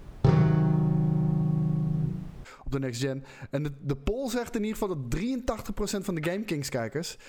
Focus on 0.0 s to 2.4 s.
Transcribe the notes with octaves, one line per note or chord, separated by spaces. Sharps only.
C3 D#3 F#3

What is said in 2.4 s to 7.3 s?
op de next gen. En de, de poll zegt in ieder geval dat 83% van de GameKings kijkers...